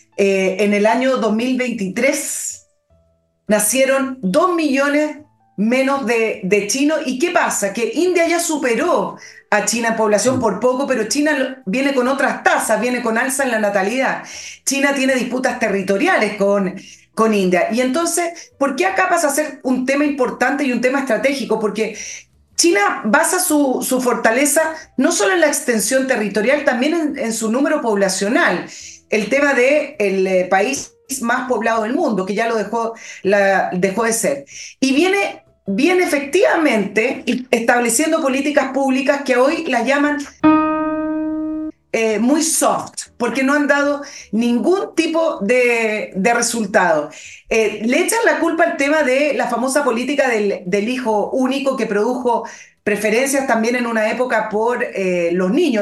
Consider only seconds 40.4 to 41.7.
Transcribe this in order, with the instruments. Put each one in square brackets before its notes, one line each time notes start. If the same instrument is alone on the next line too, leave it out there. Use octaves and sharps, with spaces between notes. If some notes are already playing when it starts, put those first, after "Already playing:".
[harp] D#4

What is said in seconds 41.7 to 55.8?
eh, muy soft, porque no han dado ningún tipo de, resultado. Eh, le echan la culpa al tema de la famosa política del, hijo único que produjo preferencias también en una época por eh, los niños.